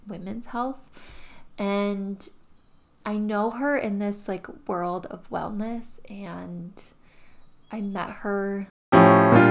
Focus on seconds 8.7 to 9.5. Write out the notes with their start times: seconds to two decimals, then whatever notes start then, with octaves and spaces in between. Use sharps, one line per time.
8.92 A2 F3 C#4 G4
9.32 A#2 G3 D4 F4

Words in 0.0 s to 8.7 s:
women's health. And I know her in this like world of wellness and I met her